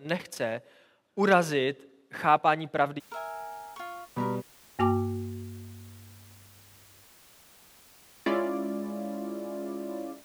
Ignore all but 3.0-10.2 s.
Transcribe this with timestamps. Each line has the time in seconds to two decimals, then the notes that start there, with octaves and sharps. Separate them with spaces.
3.12 A#4 E5 G#5
3.76 F4 C#6
4.16 B2 G3 A#4 A#5 B5
4.79 G2 A#3 F#4 G5 D6
8.26 G#3 C#4 E4 F4 D5